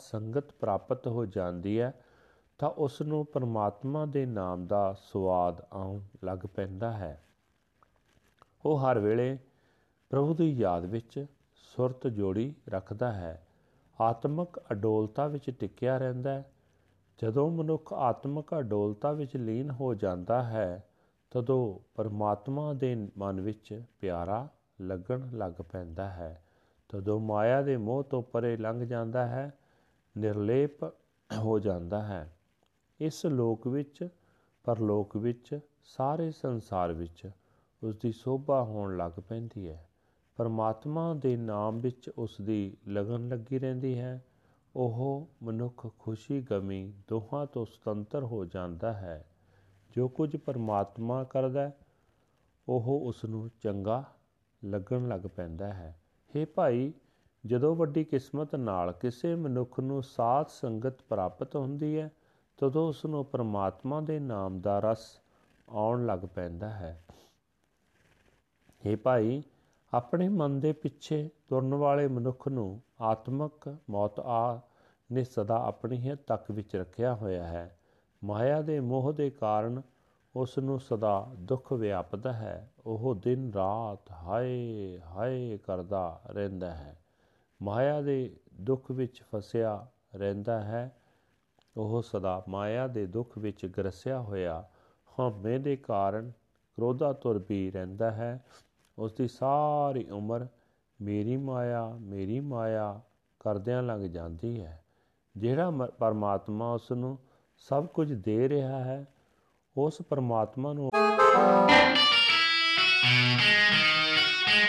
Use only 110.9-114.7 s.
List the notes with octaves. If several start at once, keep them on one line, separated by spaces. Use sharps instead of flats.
A3 G#4 G#5
G#4 A4 C5
F3 G3 B3
F2 C4 D4
D5
A#4
E4
F#4
B2
G#3
D#3
F#4
G#3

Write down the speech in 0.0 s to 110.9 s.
ਸੰਗਤ ਪ੍ਰਾਪਤ ਹੋ ਜਾਂਦੀ ਹੈ, ਤਾਂ ਉਸ ਨੂੰ ਪਰਮਾਤਮਾ ਦੇ ਨਾਮ ਦਾ ਸਵਾਦ ਆਉਣ ਲੱਗ ਪੈਂਦਾ ਹੈ। ਉਹ ਹਰ ਵੇਲੇ ਪ੍ਰਭੂ ਦੀ ਯਾਦ ਵਿੱਚ ਸੁਰਤ ਜੋੜੀ ਰੱਖਦਾ ਹੈ। ਆਤਮਿਕ ਅਡੋਲਤਾ ਵਿੱਚ ਟਿਕਿਆ ਰਹਿੰਦਾ ਹੈ। ਜਦੋਂ ਮਨੁੱਖ ਆਤਮਿਕ ਅਡੋਲਤਾ ਵਿੱਚ ਲੀਨ ਹੋ ਜਾਂਦਾ ਹੈ, ਤਦੋਂ ਪਰਮਾਤਮਾ ਦੇ ਮਨ ਵਿੱਚ ਪਿਆਰਾ ਲੱਗਣ ਲੱਗ ਪੈਂਦਾ ਹੈ। ਤਦੋਂ ਮਾਇਆ ਦੇ ਮੋਹ ਤੋਂ ਪਰੇ ਲੰਘ ਜਾਂਦਾ ਹੈ, ਨਿਰਲੇਪ ਹੋ ਜਾਂਦਾ ਹੈ। ਇਸ ਲੋਕ ਵਿੱਚ, ਪਰਲੋਕ ਵਿੱਚ, ਸਾਰੇ ਸੰਸਾਰ ਵਿੱਚ ਉਸ ਦੀ ਸੋਭਾ ਹੋਣ ਲੱਗ ਪੈਂਦੀ ਹੈ। ਪਰਮਾਤਮਾ ਦੇ ਨਾਮ ਵਿੱਚ ਉਸ ਦੀ ਲਗਨ ਲੱਗੀ ਰਹਿੰਦੀ ਹੈ। ਉਹ ਮਨੁੱਖ ਖੁਸ਼ੀ ਗਮੀ ਦੋਹਾਂ ਤੋਂ ਸੁਤੰਤਰ ਹੋ ਜਾਂਦਾ ਹੈ। ਜੋ ਕੁਝ ਪਰਮਾਤਮਾ ਕਰਦਾ ਉਹ ਉਸ ਨੂੰ ਚੰਗਾ ਲੱਗਣ ਲੱਗ ਪੈਂਦਾ ਹੈ। हे ਭਾਈ, ਜਦੋਂ ਵੱਡੀ ਕਿਸਮਤ ਨਾਲ ਕਿਸੇ ਮਨੁੱਖ ਨੂੰ ਸਾਥ ਸੰਗਤ ਪ੍ਰਾਪਤ ਹੁੰਦੀ ਹੈ, ਤਦੋਂ ਉਸ ਨੂੰ ਪਰਮਾਤਮਾ ਦੇ ਨਾਮ ਦਾ ਰਸ ਆਉਣ ਲੱਗ ਪੈਂਦਾ ਹੈ। हे ਭਾਈ, ਆਪਣੇ ਮਨ ਦੇ ਪਿੱਛੇ ਤੁਰਨ ਵਾਲੇ ਮਨੁੱਖ ਨੂੰ ਆਤਮਕ ਮੌਤ ਆ ਨੇ ਸਦਾ ਆਪਣੀ ਹੀ ਤੱਕ ਵਿੱਚ ਰੱਖਿਆ ਹੋਇਆ ਹੈ। ਮਾਇਆ ਦੇ ਮੋਹ ਦੇ ਕਾਰਨ ਉਸ ਨੂੰ ਸਦਾ ਦੁੱਖ ਵਿਆਪਦਾ ਹੈ। ਉਹ ਦਿਨ ਰਾਤ ਹਾਏ ਹਾਏ ਕਰਦਾ ਰਹਿੰਦਾ ਹੈ। ਮਾਇਆ ਦੇ ਦੁੱਖ ਵਿੱਚ ਫਸਿਆ ਰਹਿੰਦਾ ਹੈ। ਉਹ ਸਦਾ ਮਾਇਆ ਦੇ ਦੁੱਖ ਵਿੱਚ ਗਰਸਿਆ ਹੋਇਆ, ਹਉਮੈ ਦੇ ਕਾਰਨ ਕ੍ਰੋਧਾ ਤੁਰ ਵੀ ਰਹਿੰਦਾ ਹੈ। ਉਸ ਦੀ ਸਾਰੀ ਉਮਰ ਮੇਰੀ ਮਾਇਆ ਮੇਰੀ ਮਾਇਆ ਕਰਦਿਆਂ ਲੰਘ ਜਾਂਦੀ ਹੈ। ਜਿਹੜਾ ਪਰਮਾਤਮਾ ਉਸ ਨੂੰ ਸਭ ਕੁਝ ਦੇ ਰਿਹਾ ਹੈ ਉਸ ਪਰਮਾਤਮਾ ਨੂੰ